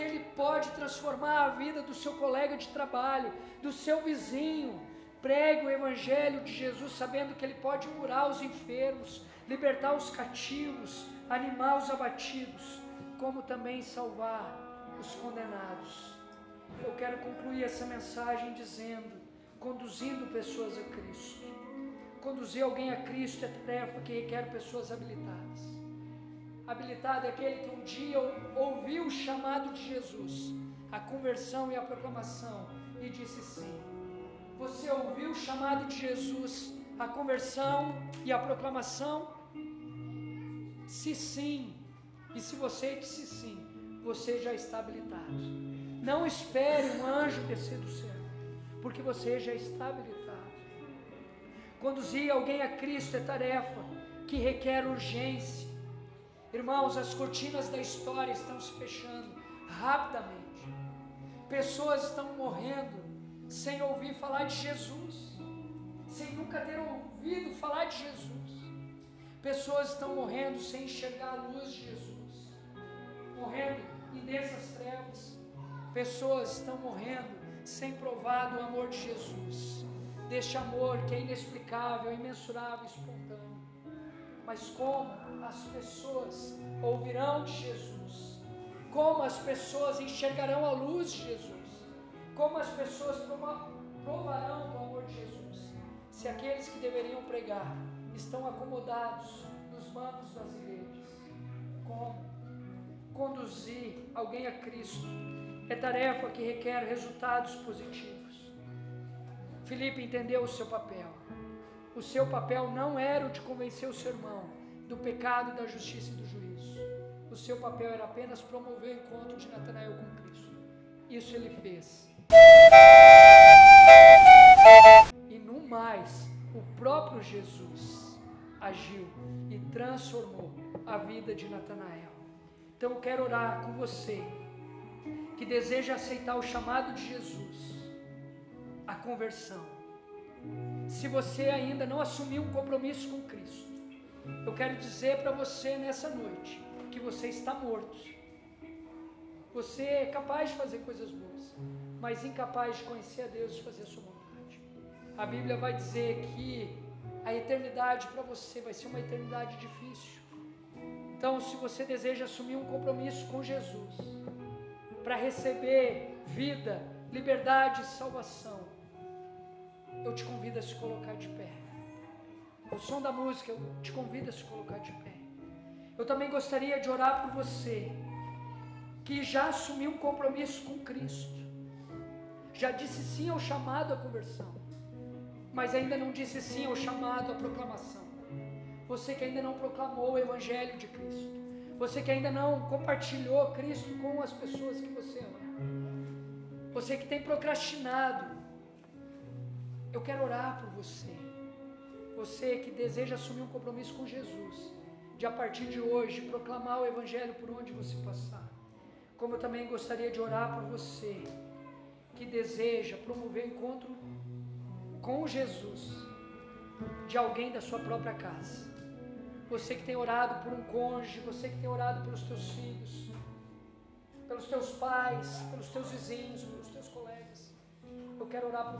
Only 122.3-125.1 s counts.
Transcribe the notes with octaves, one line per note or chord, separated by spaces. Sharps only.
E5
E5 G5
E5
F#5
G5
E5 A5
E5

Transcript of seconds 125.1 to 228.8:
E no mais, o próprio Jesus agiu e transformou a vida de Natanael. Então eu quero orar com você que deseja aceitar o chamado de Jesus a conversão. Se você ainda não assumiu um compromisso com Cristo, eu quero dizer para você nessa noite que você está morto. Você é capaz de fazer coisas boas, mas incapaz de conhecer a Deus e fazer a sua vontade. A Bíblia vai dizer que a eternidade para você vai ser uma eternidade difícil. Então, se você deseja assumir um compromisso com Jesus, para receber vida, liberdade e salvação, eu te convido a se colocar de pé. O som da música, eu te convido a se colocar de pé. Eu também gostaria de orar por você que já assumiu um compromisso com Cristo, já disse sim ao chamado à conversão, mas ainda não disse sim ao chamado à proclamação. Você que ainda não proclamou o Evangelho de Cristo, você que ainda não compartilhou Cristo com as pessoas que você ama, você que tem procrastinado, eu quero orar por você. Você que deseja assumir um compromisso com Jesus, de a partir de hoje proclamar o Evangelho por onde você passar. Como eu também gostaria de orar por você que deseja promover encontro com Jesus de alguém da sua própria casa. Você que tem orado por um cônjuge, você que tem orado pelos teus filhos, pelos teus pais, pelos teus vizinhos, pelos teus colegas. Eu quero orar por